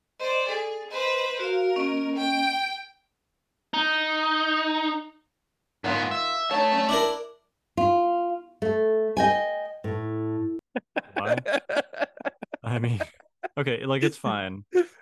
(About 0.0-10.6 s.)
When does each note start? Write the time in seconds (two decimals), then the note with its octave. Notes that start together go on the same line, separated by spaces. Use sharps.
0.20 C5 D5 D#5
0.48 G#4 A4
0.91 B4 C5 D#5
1.40 F#4 A#4 F5
1.76 A#3 C#4 D#5
2.16 G5
3.74 D#4
5.84 G#2 D#3 B3 F4
6.11 E5
6.51 A3 D#4 C#5 A5
6.72 G3 C#4
6.89 D4 E4 A#4
7.77 F4
8.62 A3
9.17 D#5 G5 G#5
9.84 A2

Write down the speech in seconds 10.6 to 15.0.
why. I mean, okay, like it's fine.